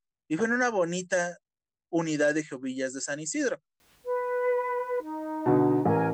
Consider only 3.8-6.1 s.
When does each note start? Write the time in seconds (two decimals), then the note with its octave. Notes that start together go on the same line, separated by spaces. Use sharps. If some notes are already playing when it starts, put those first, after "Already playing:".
4.05 B4
5.02 D#4
5.46 B2 D3
5.85 A1 A#4 G#5